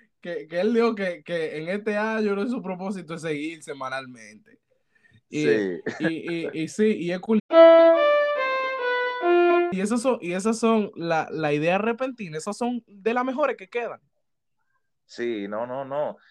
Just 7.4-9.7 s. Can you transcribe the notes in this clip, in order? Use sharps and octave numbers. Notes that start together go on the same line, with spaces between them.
E4
D5
C5
B4
F4